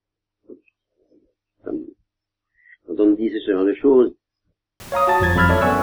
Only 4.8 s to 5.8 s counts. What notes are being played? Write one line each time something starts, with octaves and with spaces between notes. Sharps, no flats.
C#5 F5 A#5 D#6
F#4 A5 A6
G1 F2 F3 G#6 A6
F2 F#3 B5 E6 F6 G#6
E4 A4 C#5 D5 E5
F#2 B3 G#5 C#6 E6 F#6